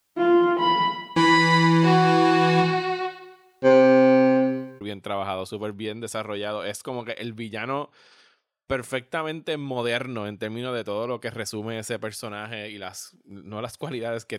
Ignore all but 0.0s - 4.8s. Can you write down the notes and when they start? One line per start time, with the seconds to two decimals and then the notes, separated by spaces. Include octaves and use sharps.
0.18 F4
0.59 B5
1.16 E3 B5
1.84 F#4
3.63 C3